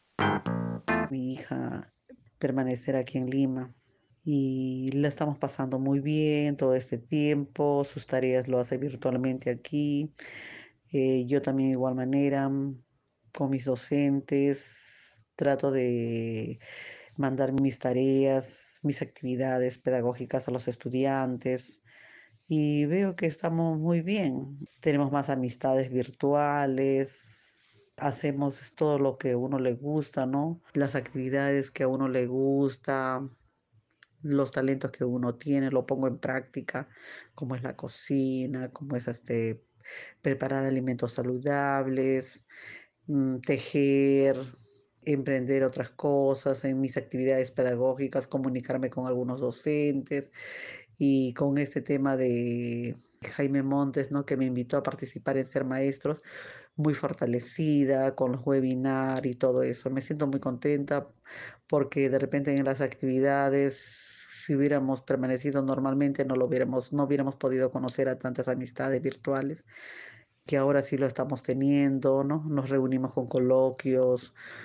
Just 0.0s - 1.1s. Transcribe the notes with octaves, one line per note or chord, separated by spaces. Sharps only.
G1 G#2 G5
A#1
E2 A3 F4